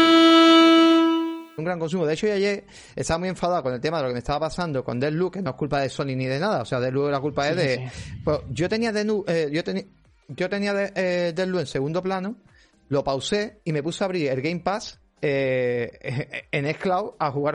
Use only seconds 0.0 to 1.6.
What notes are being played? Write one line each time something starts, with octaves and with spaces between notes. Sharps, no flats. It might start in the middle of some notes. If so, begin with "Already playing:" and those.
Already playing: E4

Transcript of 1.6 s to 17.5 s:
un gran consumo. De hecho, yo ayer estaba muy enfadado con el tema de lo que me estaba pasando con Deadloop, que no es culpa de Sony ni de nada. O sea, Deadloop la culpa es de. Pues yo tenía de eh, yo, tenía yo tenía de, eh, en segundo plano lo pausé y me puse a abrir el Game Pass eh, en Xcloud a jugar